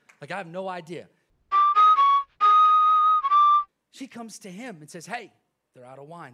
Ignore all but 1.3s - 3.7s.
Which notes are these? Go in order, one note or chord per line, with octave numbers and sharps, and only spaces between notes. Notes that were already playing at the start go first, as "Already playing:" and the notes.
D6
D#6
C#6
D#6
C#6
D6